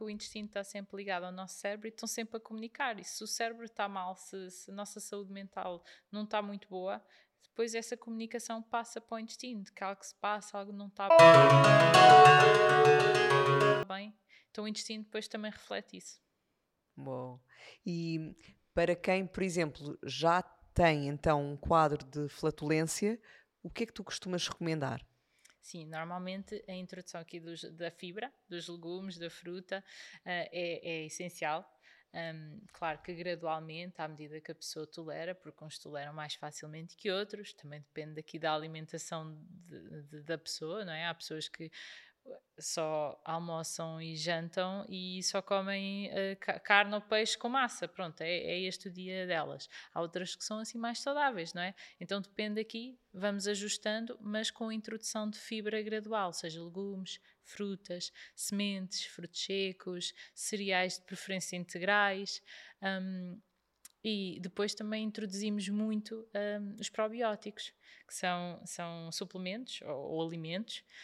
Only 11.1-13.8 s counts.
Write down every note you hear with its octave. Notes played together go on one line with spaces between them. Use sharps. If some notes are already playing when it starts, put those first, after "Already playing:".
Already playing: E4
E3
C#3
C#3
G#3
E3
G#3 F#4
D3
D3
G#3
G#3
D3
D3
G#3
G#3
C#3
C#3
G#3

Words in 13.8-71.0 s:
bem. Então o intestino depois também reflete isso. Bom, e para quem, por exemplo, já tem então um quadro de flatulência, o que é que tu costumas recomendar? Sim, normalmente a introdução aqui dos, da fibra, dos legumes, da fruta, uh, é, é, essencial. Um, claro que gradualmente, à medida que a pessoa tolera, porque uns toleram mais facilmente que outros, também depende aqui da alimentação de, de, da pessoa, não é? Há pessoas que só almoçam e jantam e só comem uh, carne ou peixe com massa. Pronto, é, é, este o dia delas. Há outras que são assim mais saudáveis, não é? Então depende aqui, vamos ajustando, mas com introdução de fibra gradual, seja legumes, frutas, sementes, frutos secos, cereais de preferência integrais. Um, e depois também introduzimos muito um, os probióticos, que são, são suplementos ou, ou alimentos